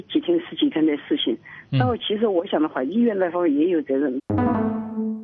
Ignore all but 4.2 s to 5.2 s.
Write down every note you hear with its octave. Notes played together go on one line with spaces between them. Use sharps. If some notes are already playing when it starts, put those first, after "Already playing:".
G#2
B3
A#3
A3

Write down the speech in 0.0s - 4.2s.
几天是几天的事情。嗯然后其实我想的话，医院那方面也有责任。